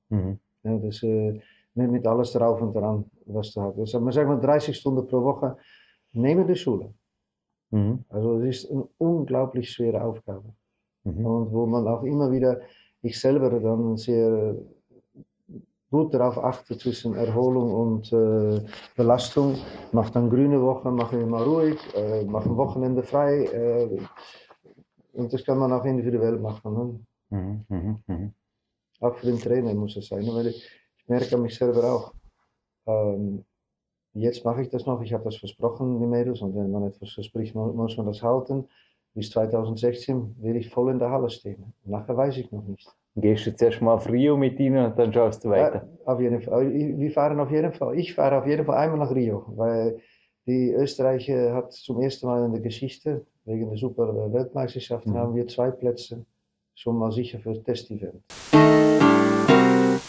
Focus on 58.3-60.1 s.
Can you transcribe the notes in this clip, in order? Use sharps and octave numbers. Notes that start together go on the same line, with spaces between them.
D#3 A3 D#4 A4
A2 G3 D4
C3 G3 C4 F#4 A#4